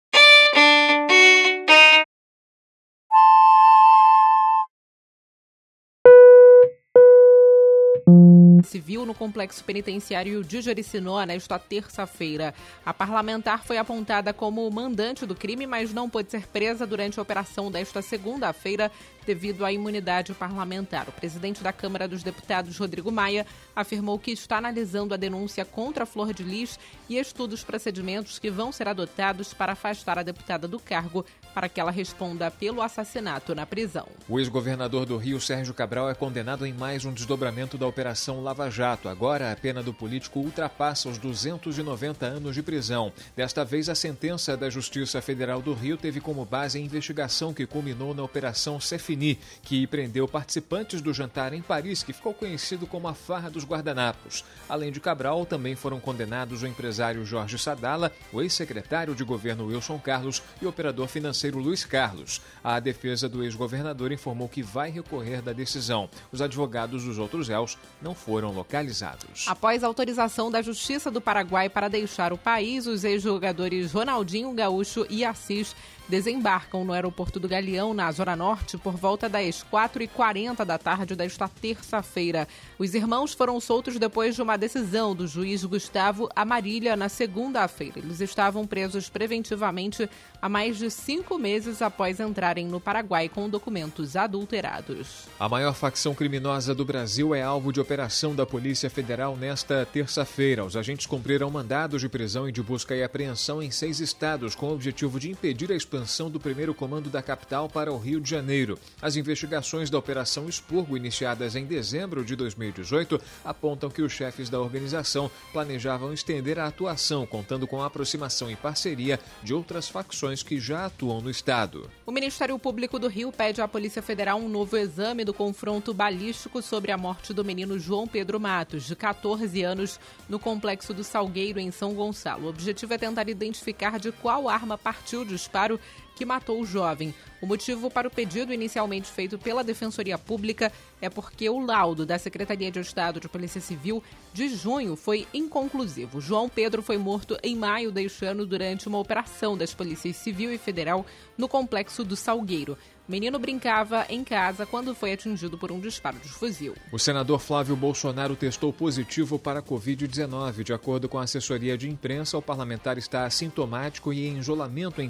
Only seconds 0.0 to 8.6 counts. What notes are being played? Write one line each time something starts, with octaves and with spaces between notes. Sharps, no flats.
D5
D4
F#4
D#4
A5 C6
B4
B4
F3